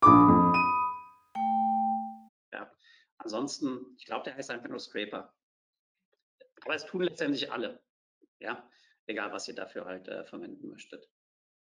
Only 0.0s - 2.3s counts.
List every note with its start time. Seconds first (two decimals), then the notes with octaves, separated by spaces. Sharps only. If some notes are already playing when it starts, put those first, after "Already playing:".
0.02 A#1 B5 D6 D#6
0.28 F2
0.54 D#7
1.35 A3 G5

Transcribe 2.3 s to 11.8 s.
Ja. Ansonsten, ich glaube, der heißt einfach nur Scraper. Aber es tun letztendlich alle. Ja egal was ihr dafür halt äh, verwenden möchtet.